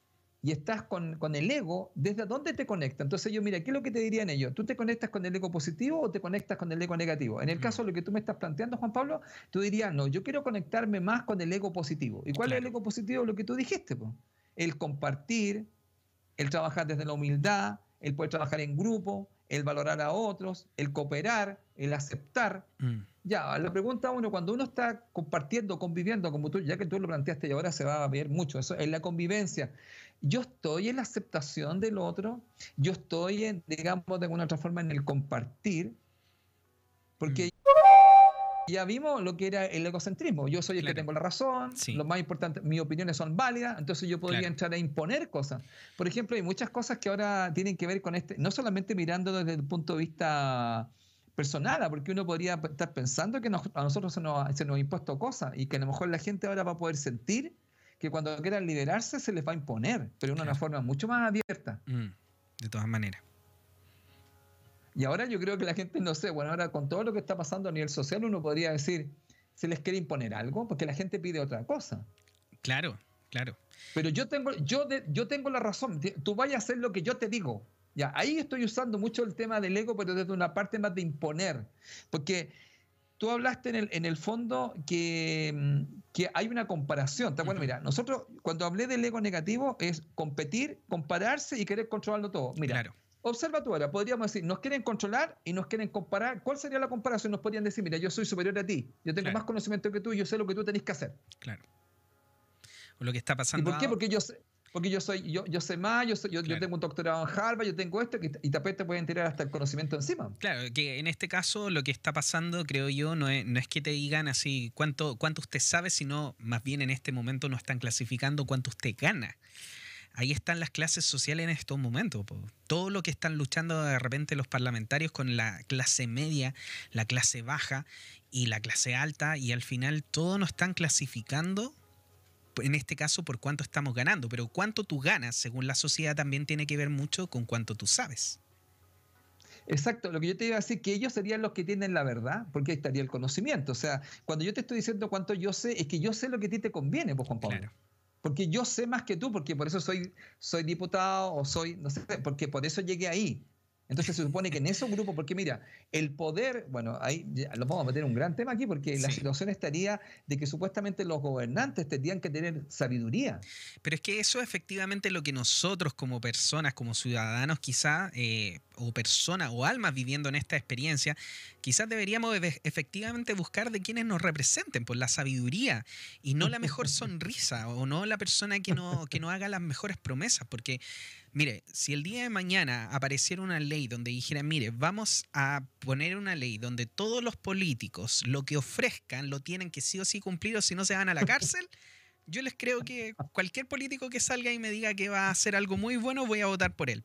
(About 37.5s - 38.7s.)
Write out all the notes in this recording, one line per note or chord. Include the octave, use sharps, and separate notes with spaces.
C#5
D#5
G5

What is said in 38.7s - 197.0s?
ya vimos lo que era el egocentrismo. Yo soy el que tengo la razón, lo más importante, mis opiniones son válidas, entonces yo podría entrar a imponer cosas. Por ejemplo, hay muchas cosas que ahora tienen que ver con este, no solamente mirando desde el punto de vista personal, porque uno podría estar pensando que a nosotros se nos, se nos ha impuesto cosas y que a lo mejor la gente ahora va a poder sentir que cuando quieran liberarse se les va a imponer, pero de una forma mucho más abierta. Mm, de todas maneras. Y ahora yo creo que la gente, no sé, bueno, ahora con todo lo que está pasando a nivel social, uno podría decir, se les quiere imponer algo, porque la gente pide otra cosa. Claro, claro. Pero yo tengo, yo, yo tengo la razón, tú vayas a hacer lo que yo te digo. Ya, ahí estoy usando mucho el tema del ego, pero desde una parte más de imponer. Porque tú hablaste en el, en el fondo que, mm, que, hay una comparación. Bueno, mira, nosotros cuando hablé del ego negativo es competir, compararse y querer controlarlo todo. Mira, observa tú ahora, podríamos decir, nos quieren controlar y nos quieren comparar. ¿Cuál sería la comparación? Nos podrían decir, mira, yo soy superior a ti, yo tengo más conocimiento que tú y yo sé lo que tú tenés que hacer. Claro. O lo que está pasando. ¿Y por qué? Porque yo sé porque yo soy, yo, yo sé más, yo, yo, tengo un doctorado en Harvard, yo tengo esto, y te, te pueden tirar hasta el conocimiento encima. Claro, que en este caso lo que está pasando, creo yo, no es, no es que te digan así cuánto, cuánto usted sabe, sino más bien en este momento no están clasificando cuánto usted gana. Ahí están las clases sociales en estos momentos. Todo lo que están luchando de repente los parlamentarios con la clase media, la clase baja y la clase alta, y al final todo nos están clasificando en este caso por cuánto estamos ganando, pero cuánto tú ganas según la sociedad también tiene que ver mucho con cuánto tú sabes. Exacto, lo que yo te iba a decir, que ellos serían los que tienen la verdad, porque ahí estaría el conocimiento. O sea, cuando yo te estoy diciendo cuánto yo sé, es que yo sé lo que a ti te conviene, pues Juan Pablo. Porque yo sé más que tú, porque por eso soy, soy diputado o soy, no sé, porque por eso llegué ahí. Entonces se supone que en esos grupos, porque mira, el poder, bueno, ahí lo vamos a meter un gran tema aquí, porque la situación estaría de que supuestamente los gobernantes tendrían que tener sabiduría. Pero es que eso es efectivamente lo que nosotros como personas, como ciudadanos quizá, eh, o personas o almas viviendo en esta experiencia, quizás deberíamos efectivamente buscar de quienes nos representen, por la sabiduría y no la mejor sonrisa o no la persona que no, que no haga las mejores promesas, porque Mire, si el día de mañana apareciera una ley donde dijera, mire, vamos a poner una ley donde todos los políticos lo que ofrezcan lo tienen que sí o sí cumplir o si no se van a la cárcel, yo les creo que cualquier político que salga y me diga que va a hacer algo muy bueno, voy a votar por él.